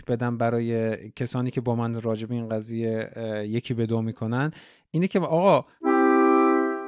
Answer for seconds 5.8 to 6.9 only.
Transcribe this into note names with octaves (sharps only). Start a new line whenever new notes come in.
C4 E4 G4